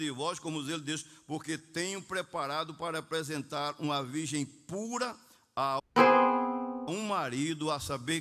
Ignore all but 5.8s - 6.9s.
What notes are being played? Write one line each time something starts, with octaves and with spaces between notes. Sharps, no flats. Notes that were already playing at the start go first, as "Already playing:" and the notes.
B3 C4 G#4 C5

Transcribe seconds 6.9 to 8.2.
um marido, a saber,